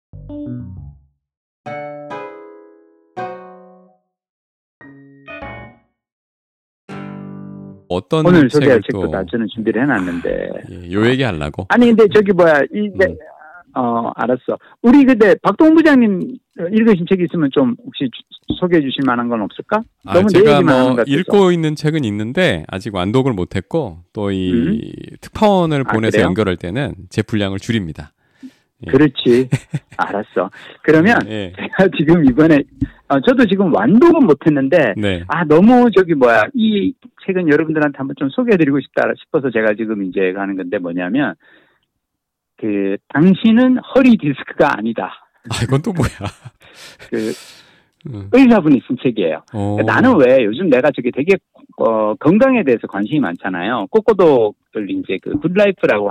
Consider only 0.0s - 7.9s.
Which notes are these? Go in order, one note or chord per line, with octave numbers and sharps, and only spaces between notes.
G1
D4
B2
F#2
C#2
D3 A4 F#5
E4 G#4 B4 C5
F#3 F#4 C5 D#5
C#3 A#6
D4 D#5 E5
C2 A#2 G#3 C#4 F#4
G2 D3 G3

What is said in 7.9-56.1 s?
어떤 오늘 소개할 책도 또다 저는 준비를 해놨는데. 예, 요 얘기 하려고. 아니 근데 저기 뭐야 이 네, 음. 어 알았어. 우리 근데 박동 부장님 읽으신 책 있으면 좀 혹시 주- 소개해 주실 만한 건 없을까? 아, 너무 내 제가 뭐. 읽고 있는 책은 있는데 아직 완독을 못했고 또이 특파원을 아, 보내서 그래요? 연결할 때는 제 분량을 줄입니다. 예. 그렇지. 알았어. 그러면 예. 제가 지금 이번에 어, 저도 지금 완독은 못했는데 네. 아 너무 저기 뭐야 이 책은 여러분들한테 한번 좀 소개해드리고 싶다 싶어서 제가 지금 이제 가는 건데 뭐냐면 그 당신은 허리 디스크가 아니다. 아 이건 또 뭐야? 그 음. 의사분이 쓴 책이에요. 어. 나는 왜 요즘 내가 저기 되게 어, 건강에 대해서 관심이 많잖아요. 꼬꼬도를 이제 그 굿라이프라고